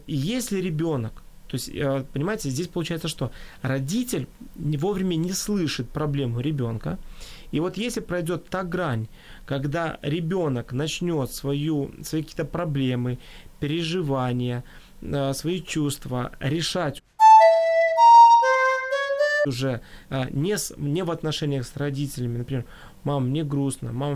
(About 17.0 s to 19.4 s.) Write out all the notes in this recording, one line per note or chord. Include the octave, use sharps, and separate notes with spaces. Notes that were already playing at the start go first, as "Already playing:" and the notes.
A5
E5
A#5
C5
C#5
D5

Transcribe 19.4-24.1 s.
уже э, не, с, не в отношениях с родителями, например, мам, мне грустно, мама